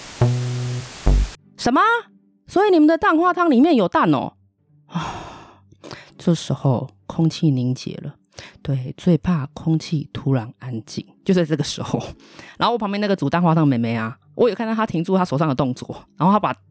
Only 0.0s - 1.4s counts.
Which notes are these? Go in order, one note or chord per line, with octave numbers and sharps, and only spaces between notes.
B2
G1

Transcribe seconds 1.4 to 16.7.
：“什么？所以你们的蛋花汤里面有蛋哦？”啊，这时候空气凝结了。对，最怕空气突然安静，就在这个时候。然后我旁边那个煮蛋花汤的妹妹啊，我有看到她停住她手上的动作，然后她把